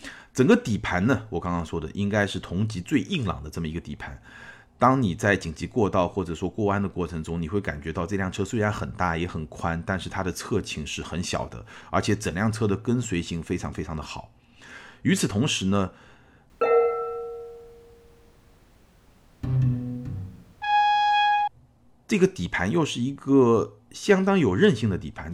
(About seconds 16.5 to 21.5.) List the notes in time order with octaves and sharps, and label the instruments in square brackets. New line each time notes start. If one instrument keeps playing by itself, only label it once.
[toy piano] A#4 E5 F#5
[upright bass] C3
B2
F#2
[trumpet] G#5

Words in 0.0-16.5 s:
整个底盘呢，我刚刚说的应该是同级最硬朗的这么一个底盘。当你在紧急过道或者说过弯的过程中，你会感觉到这辆车虽然很大也很宽，但是它的侧倾是很小的，而且整辆车的跟随性非常非常的好。与此同时呢，